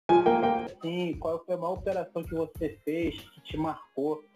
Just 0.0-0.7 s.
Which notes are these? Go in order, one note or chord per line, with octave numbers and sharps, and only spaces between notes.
F3 G#5
A#3 G5
A#3 G5